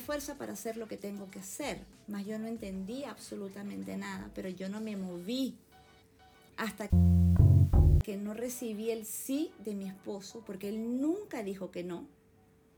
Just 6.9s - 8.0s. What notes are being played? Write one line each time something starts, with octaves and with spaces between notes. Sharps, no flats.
F2
F#2 A2 C#3
F1 D2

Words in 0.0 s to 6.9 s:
fuerza para hacer lo que tengo que hacer. Mas yo no entendía absolutamente nada, pero yo no me moví hasta